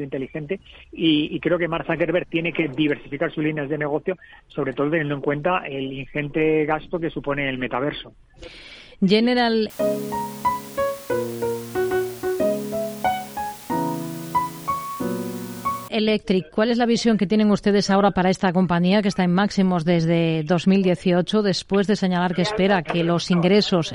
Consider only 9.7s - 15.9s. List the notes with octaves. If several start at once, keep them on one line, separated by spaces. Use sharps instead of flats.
C#3 G#3 B3 D#5
A#5
B5
C#5
A#2 A#3 B4
A#4
F#4
F#4
F#4
C#3 G#3 B3 D#5
E5
F#5
G#5
C#3 E3 B3 A#5
B5
C#6
A#2 F#3 B3
C#6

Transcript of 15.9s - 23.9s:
Electric, ¿cuál es la visión que tienen ustedes ahora para esta compañía que está en máximos desde 2018 después de señalar que espera que los ingresos